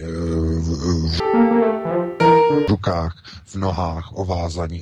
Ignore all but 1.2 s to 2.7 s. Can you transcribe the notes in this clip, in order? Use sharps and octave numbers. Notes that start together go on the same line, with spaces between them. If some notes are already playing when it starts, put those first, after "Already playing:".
Already playing: G4 A4
A#3
A#3
A3
E3
F3
E3 A#4
D3